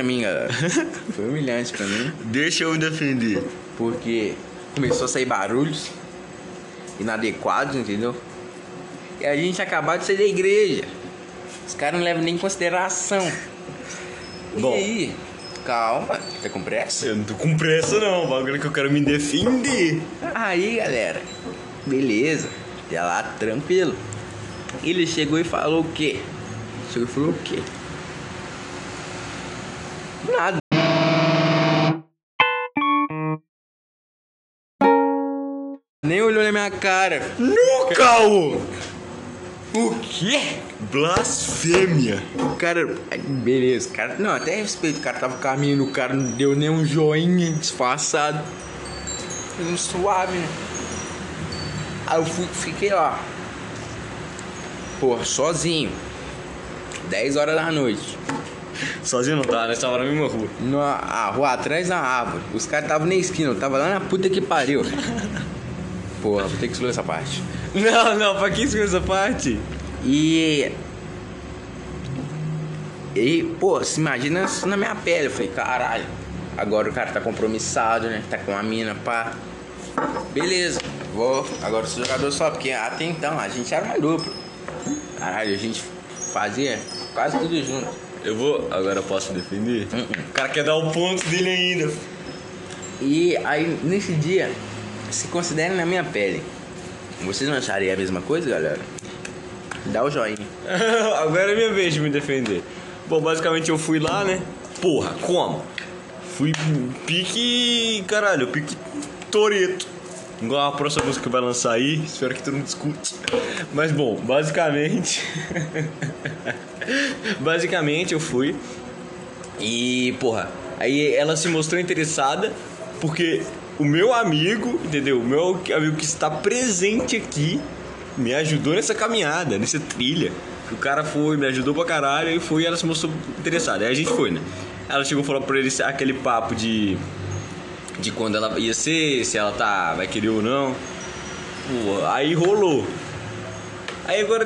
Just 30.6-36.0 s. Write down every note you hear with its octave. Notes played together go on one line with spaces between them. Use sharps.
D#3 E4
B4 A5 C6
D4 C#6
D#3
C#4 A#4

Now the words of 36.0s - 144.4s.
nem olhou na minha cara. Nunca! ô! O quê? Blasfêmia. O cara. Ai, Beleza, cara. Não, até respeito, o cara tava caminhando, o cara não deu nem um joinha disfarçado. Um suave, né? Aí eu fui, fiquei lá. Porra, sozinho. 10 horas da noite. Sozinho não tá, nessa hora na mesma rua. Na a rua atrás da árvore. Os caras estavam na esquina, eu tava lá na puta que pariu. Porra, vou ter que excluir essa parte. Não, não, pra que escolher essa parte? E. E, pô, se imagina na minha pele. Eu falei, caralho, agora o cara tá compromissado, né? Tá com a mina, pá. Beleza, vou. Agora sou jogador só, porque até então a gente era uma dupla. Caralho, a gente fazia quase tudo junto. Eu vou. Agora eu posso defender? Hum, hum. O cara quer dar o ponto dele ainda. E aí, nesse dia, se considerem na minha pele. Vocês não achariam a mesma coisa, galera? Dá o joinha. Agora é minha vez de me defender. Bom, basicamente eu fui lá, né? Porra, como? Fui pique. Caralho, pique Toreto. Igual a próxima música que vai lançar aí. Espero que tu não discute. Mas bom, basicamente. basicamente eu fui. E, porra, aí ela se mostrou interessada porque o meu amigo, entendeu? O meu amigo que está presente aqui me ajudou nessa caminhada, nessa trilha. O cara foi, me ajudou pra caralho e foi e ela se mostrou interessada. Aí a gente foi, né? Ela chegou e falou pra ele aquele papo de. De quando ela ia ser, se ela tá. vai querer ou não. Pô, aí rolou. Aí agora